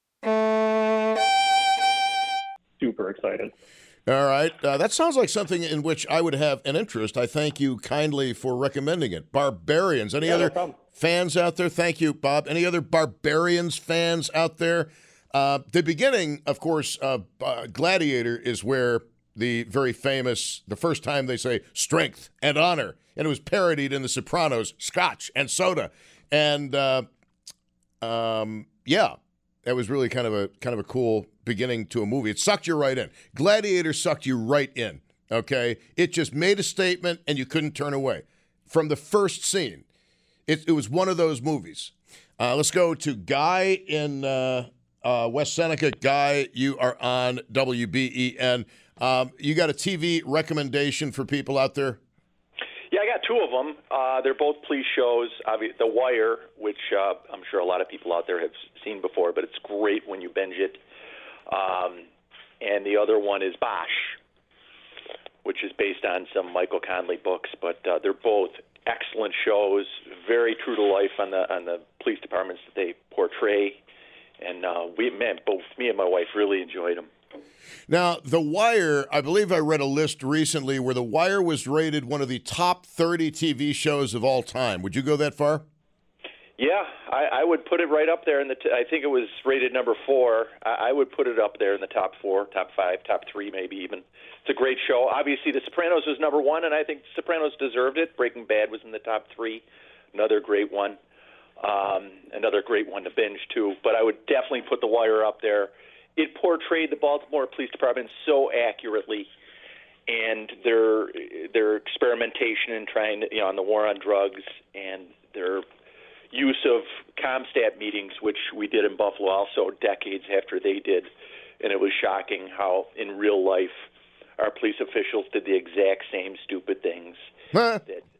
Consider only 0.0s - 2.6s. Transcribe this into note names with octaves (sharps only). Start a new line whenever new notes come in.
A3
G5
G5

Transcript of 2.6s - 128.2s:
super excited. All right, uh, that sounds like something in which I would have an interest. I thank you kindly for recommending it. Barbarians. Any Yeah, other problem. fans out there? Thank you, Bob. Any other Barbarians fans out there? Uh, the beginning, of course, uh, uh, Gladiator is where the very famous, the first time they say strength and honor, and it was parodied in The Sopranos, Scotch and soda, and uh, um, yeah, that was really kind of a kind of a cool beginning to a movie. It sucked you right in. Gladiator sucked you right in. Okay, it just made a statement, and you couldn't turn away from the first scene. It, it was one of those movies. Uh, let's go to Guy in uh, West Seneca. Guy, you are on WBEN. Um, you got a TV recommendation for people out there? Yeah, I got two of them. Uh, they're both police shows. The Wire, which uh, I'm sure a lot of people out there have seen before, but it's great when you binge it. Um, and the other one is Bosch, which is based on some Michael Connelly books. But uh, they're both excellent shows, very true to life on the on the police departments that they portray. And uh, we, man, both me and my wife really enjoyed them. Now, The Wire, I believe I read a list recently where The Wire was rated one of the top 30 TV shows of all time. Would you go that far? Yeah, I, I would put it right up there. In the t- I think it was rated number four. I, I would put it up there in the top four, top five, top three, maybe even. It's a great show. Obviously, The Sopranos was number one, and I think Sopranos deserved it. Breaking Bad was in the top three, another great one, um, another great one to binge too. But I would definitely put The Wire up there. It portrayed the Baltimore Police Department so accurately, and their their experimentation in trying to, you know, on the war on drugs and their use of CompStat meetings, which we did in Buffalo also decades after they did. And it was shocking how, in real life, our police officials did the exact same stupid things that